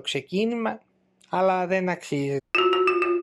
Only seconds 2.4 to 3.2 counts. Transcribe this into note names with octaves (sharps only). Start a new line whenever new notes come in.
F4
F#4
F#4
F4
F4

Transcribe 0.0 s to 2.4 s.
ξεκίνημα αλλά δεν αξίζει